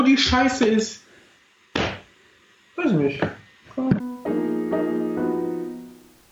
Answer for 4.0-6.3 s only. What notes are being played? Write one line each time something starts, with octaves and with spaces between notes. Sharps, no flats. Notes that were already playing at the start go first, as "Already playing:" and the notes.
Already playing: B3
F3 A#3 D#4 G#4 D#5
F3 A#3 D#4 G#4 D#5
F3 B3 D#4 F#4 B4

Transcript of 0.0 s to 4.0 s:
die Scheiße ist. Weiß nicht.